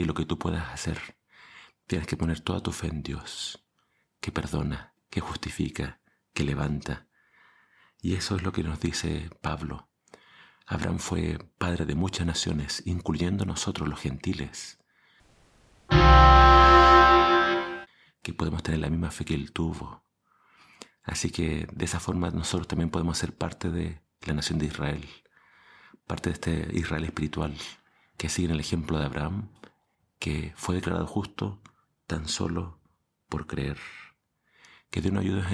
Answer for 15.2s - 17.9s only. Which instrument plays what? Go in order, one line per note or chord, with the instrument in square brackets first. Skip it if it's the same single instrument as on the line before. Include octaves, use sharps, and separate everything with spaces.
[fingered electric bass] C2 D#3 [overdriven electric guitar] G3 G#4 [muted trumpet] C4 [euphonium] F4